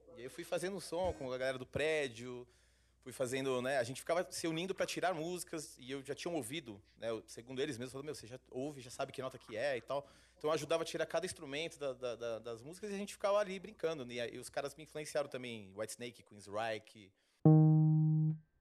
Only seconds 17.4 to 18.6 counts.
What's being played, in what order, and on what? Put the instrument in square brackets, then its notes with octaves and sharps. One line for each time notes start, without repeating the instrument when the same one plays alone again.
[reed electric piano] D#3